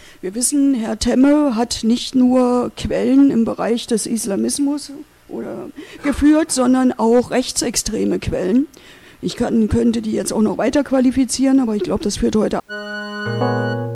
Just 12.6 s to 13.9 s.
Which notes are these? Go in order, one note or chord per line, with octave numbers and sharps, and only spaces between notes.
G#3 F#6
A#2
B3 C#5 G#5